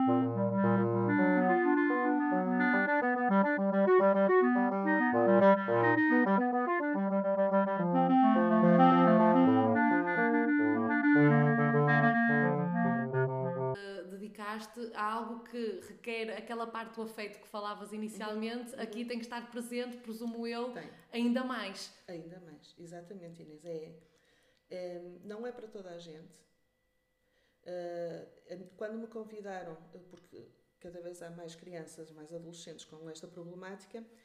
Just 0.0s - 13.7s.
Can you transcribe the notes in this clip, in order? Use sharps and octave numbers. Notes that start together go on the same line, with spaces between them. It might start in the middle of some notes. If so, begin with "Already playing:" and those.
Already playing: C4
A#2
A#2
G3
G3
A#2
A#2
G3
D4
F#3
B3
F4
D4
F4
B3
D4
B3
F#3
B3
D4
G3
D4
B3
B3
G3
D4
G3
G3
F#4
G3
G3
F#4
B3
G3
G3
D#4
B3
A#2
G3
G3
G3
A#2
D#4
D#4
B3
G3
B3
B3
F4
D4
G3
G3
G3
G3
G3
G3
F3
C4
C4
A3
F3
A3
F3
C4
F3
A3
F3
C4
A2
A#3
D4
F3
D4
A#3
D4
D4
A2
A#3
D4
D4
D3
A#3
A#3
D3
D3
A#3
A#3
A#3
D3
F3
F3
A#3
C3
C3
C3
C3
F3
C3